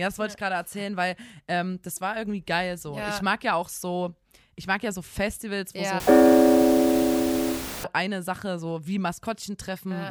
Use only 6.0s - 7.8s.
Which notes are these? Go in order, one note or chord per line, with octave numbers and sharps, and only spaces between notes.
C4 E4 G#4 C#5 D5 F#5